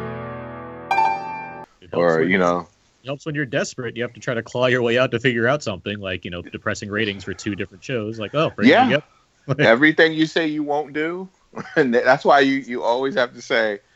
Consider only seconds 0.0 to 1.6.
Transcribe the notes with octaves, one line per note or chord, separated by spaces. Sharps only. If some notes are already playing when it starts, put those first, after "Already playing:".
Already playing: E2 B2 A3
G5
A5
G5